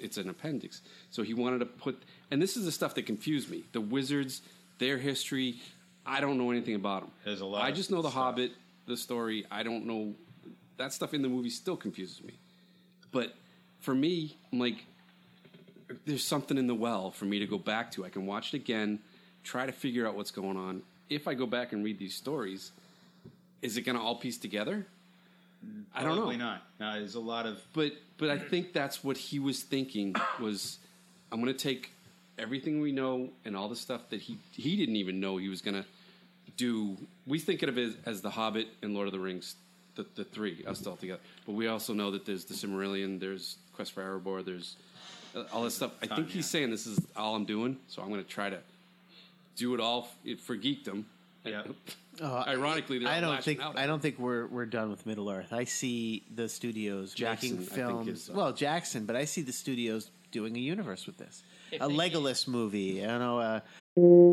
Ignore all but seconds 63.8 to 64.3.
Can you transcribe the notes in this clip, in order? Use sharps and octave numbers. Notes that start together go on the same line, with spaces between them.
F3